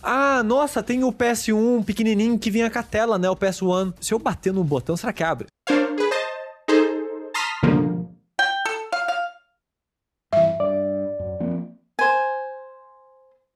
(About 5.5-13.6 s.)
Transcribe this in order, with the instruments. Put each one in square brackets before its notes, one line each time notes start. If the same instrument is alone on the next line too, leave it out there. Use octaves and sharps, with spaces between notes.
[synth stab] D4 A#4 C5 C#5 F5
G#4 B4
C5 D#5 A5
D#4 G#4 A4 C5
A5 A#5 C6 D#6 F6 B6
C#2 G2 B2 D3 F3 A#3
[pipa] G5
A4
F5
F5
[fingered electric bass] G2 E3 [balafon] E5
[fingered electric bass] G2 [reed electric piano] D5
[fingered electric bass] F#2
F3 A#3 C4
[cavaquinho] C5 G#5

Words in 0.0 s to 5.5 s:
Ah, nossa, tem o PS1 pequenininho que vinha com a tela, né, o PS1. Se eu bater no botão, será que abre?